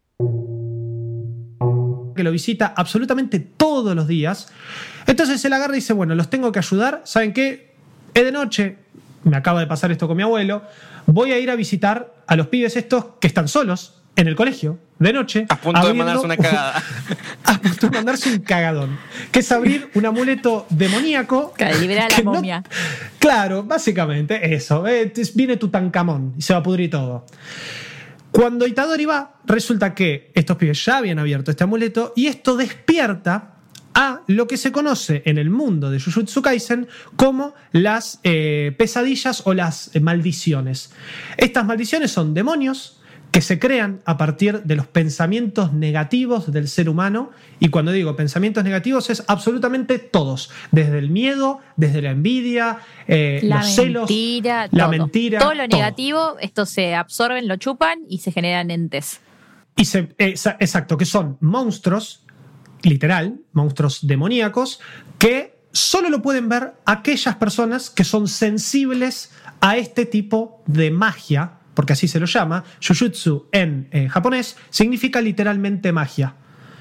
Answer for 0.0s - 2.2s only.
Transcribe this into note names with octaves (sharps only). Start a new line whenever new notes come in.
B2
A#2
B2